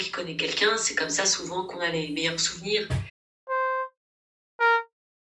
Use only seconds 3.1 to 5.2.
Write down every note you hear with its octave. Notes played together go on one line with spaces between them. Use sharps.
C5
A#4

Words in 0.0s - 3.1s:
qui connaît quelqu'un, c'est comme ça souvent qu'on a les meilleurs souvenirs.